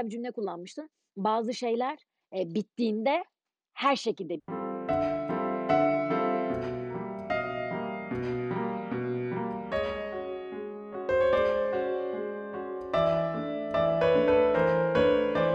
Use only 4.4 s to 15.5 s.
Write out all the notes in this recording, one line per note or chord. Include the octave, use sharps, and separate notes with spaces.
G3 C4 F4 A4
D3 E5 F#5
G3 C4 F4 A4
D3 E5 F#5
G3 C4 F4 A4
B2
G3 A#3
B2 D#5 F5
G3 A#3
B2
G3 A#3
B2
G3 A#3
G#3 C#5 D#5
C#4 F#4
G#3
C#4 F#4
C5
C#5
G#3 C5 D5
C#4 F#4
G#3
C#4 F#4
E3 D5 E5
A3 D4
E3 D5 E5
B4 C#5
A3 D4
A4 B4
E3 A#4 C5
A3 D4 B4 C#5
E3 C5 D5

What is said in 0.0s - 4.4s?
bir cümle kullanmıştın. Bazı şeyler, eee, bittiğinde her şekilde